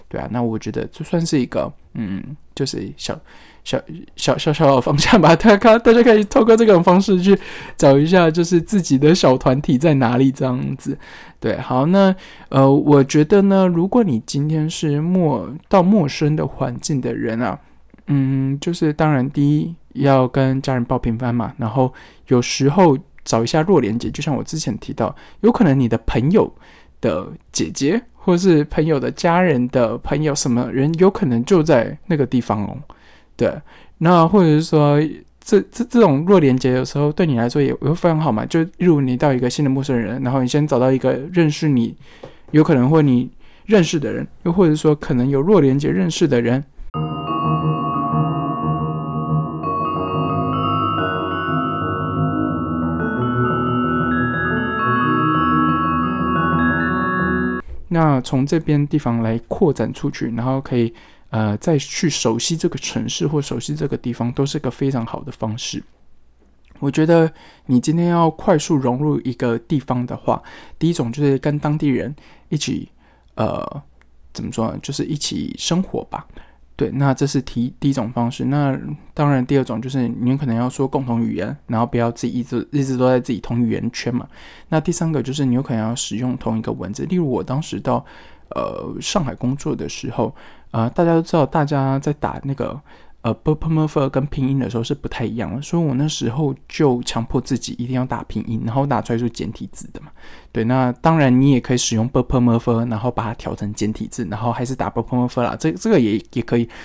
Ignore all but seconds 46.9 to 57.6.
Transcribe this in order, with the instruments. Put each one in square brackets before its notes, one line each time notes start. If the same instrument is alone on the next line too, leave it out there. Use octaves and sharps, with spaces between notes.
[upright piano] D#2 [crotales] D#6
[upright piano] C#3
[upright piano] E3 [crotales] C#6
[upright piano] D#2
D#2
C#3
[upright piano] C#3 [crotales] D#6
[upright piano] D#2
E3
C#3
D#2
D#2
C#3
D#2
D#2
E3
[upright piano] F#2 [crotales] C#6
[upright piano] E3
[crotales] D#6
[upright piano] F#2
[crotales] C#6
[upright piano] G#1
[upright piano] G#1 [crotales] D#6
[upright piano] G#1
[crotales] E6
[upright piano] E3 [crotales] D#6
[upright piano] E3
[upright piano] F#2 [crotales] F#6
[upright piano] E3
[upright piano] E3 [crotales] E6
[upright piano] G#1
G#1
F#2
G#1
G#1
D#4
E2
E2
E2
[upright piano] A3 [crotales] F#6
[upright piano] B2
[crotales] E6
[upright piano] B2
[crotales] D#6
[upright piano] E2
[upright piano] B2 [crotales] E6
[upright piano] E2 [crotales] F#6
[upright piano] E2 [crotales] F#6
[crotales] G#6
[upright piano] B2
[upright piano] E2 [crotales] G#6
[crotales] D#6
[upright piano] A3
[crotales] E6
[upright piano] A3
[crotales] C#6
[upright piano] B2
[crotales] E6
[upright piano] D#3 [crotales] D#6
[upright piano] D#3
[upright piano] E2 [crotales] E6
[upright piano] D#3
[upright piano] E2 [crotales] C#6
[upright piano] E2
[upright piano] F#3 [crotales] D#6
[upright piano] E2
[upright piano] E2 [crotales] F#6
[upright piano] E2
[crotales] G#6
[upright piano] E2
[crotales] A6
[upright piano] F#3
F#3
E2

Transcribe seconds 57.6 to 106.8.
那从这边地方来扩展出去，然后可以呃再去熟悉这个城市或熟悉这个地方，都是个非常好的方式。我觉得你今天要快速融入一个地方的话，第一种就是跟当地人一起，呃，怎么说呢？就是一起生活吧。对，那这是提第一种方式。那当然，第二种就是你可能要说共同语言，然后不要自己一直一直都在自己同语言圈嘛。那第三个就是你有可能要使用同一个文字。例如我当时到呃上海工作的时候，呃，大家都知道，大家在打那个。呃 b p m f 跟拼音的时候是不太一样的，所以我那时候就强迫自己一定要打拼音，然后打出来是简体字的嘛。对，那当然你也可以使用 b p m f 然后把它调成简体字，然后还是打 b p m f 啦，这这个也也可以。